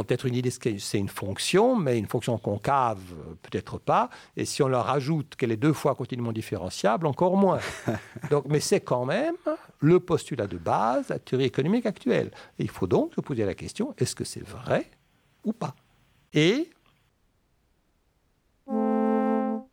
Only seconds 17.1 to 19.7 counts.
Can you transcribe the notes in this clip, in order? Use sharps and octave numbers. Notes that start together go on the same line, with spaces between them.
A3 C4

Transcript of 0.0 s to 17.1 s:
peut-être une idée que c'est une fonction, mais une fonction concave, peut-être pas. Et si on leur ajoute qu'elle est deux fois continuellement différenciable, encore moins. donc, mais c'est quand même le postulat de base de la théorie économique actuelle. Et il faut donc se poser la question est-ce que c'est vrai ou pas? Et